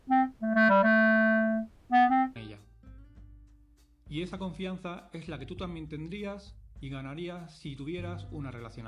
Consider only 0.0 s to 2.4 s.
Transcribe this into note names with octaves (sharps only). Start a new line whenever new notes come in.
C4
A3
A3
G3
A3
B3
C4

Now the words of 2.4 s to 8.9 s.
ella. Y esa confianza es la que tú también tendrías y ganarías si tuvieras una relación